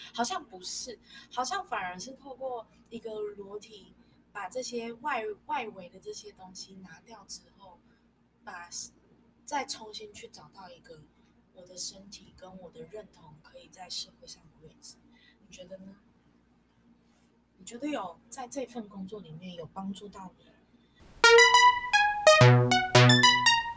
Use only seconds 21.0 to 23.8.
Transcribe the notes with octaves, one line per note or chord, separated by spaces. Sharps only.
A#4
B5
B5
G#5
D#5
B2
F#5
B2
A6
B5
A#5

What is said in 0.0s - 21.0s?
好像不是，好像反而是透过一个裸体，把这些外外围的这些东西拿掉之后，把再重新去找到一个我的身体跟我的认同可以在社会上的位置。你觉得呢？你觉得有在这份工作里面有帮助到你，